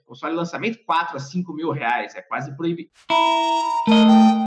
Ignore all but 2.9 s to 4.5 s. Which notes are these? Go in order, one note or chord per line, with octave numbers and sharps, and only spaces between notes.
E4 A#5
A3 A#4 D#5
G5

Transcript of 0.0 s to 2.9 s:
Sim. Console lançamento, 4 a 5 mil reais, é quase proibido.